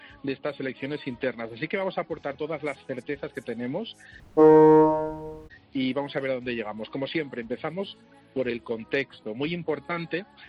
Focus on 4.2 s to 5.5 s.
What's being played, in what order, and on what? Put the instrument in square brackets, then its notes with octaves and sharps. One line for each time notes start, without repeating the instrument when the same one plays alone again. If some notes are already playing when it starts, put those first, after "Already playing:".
[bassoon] D#3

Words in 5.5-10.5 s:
y vamos a ver a dónde llegamos. Como siempre, empezamos por el contexto, muy importante